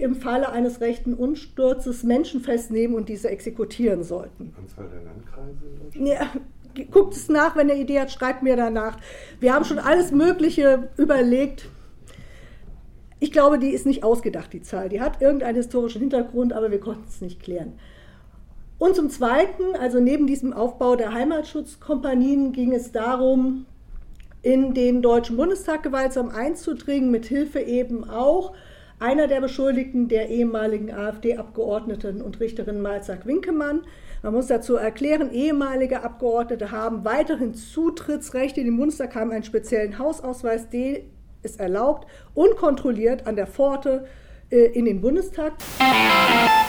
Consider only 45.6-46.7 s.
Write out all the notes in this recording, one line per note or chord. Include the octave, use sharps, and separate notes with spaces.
C4
A2
E4 C5
E2 A#3
A5